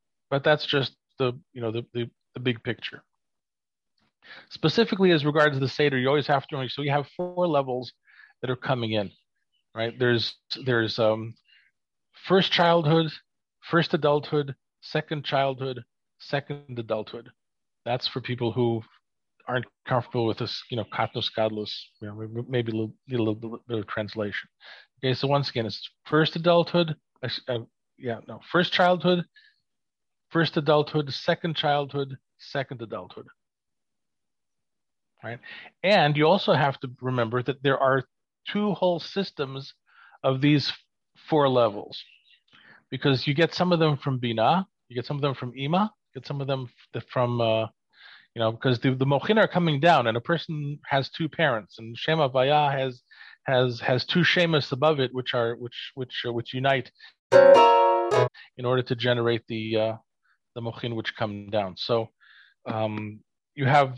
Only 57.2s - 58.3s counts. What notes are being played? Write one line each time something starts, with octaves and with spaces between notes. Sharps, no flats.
F#3 C4 C#4
F4 A#4 C#5 E5
B2 A3 G#4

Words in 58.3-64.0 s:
in order to generate the uh, the Mochin which come down. So um, you have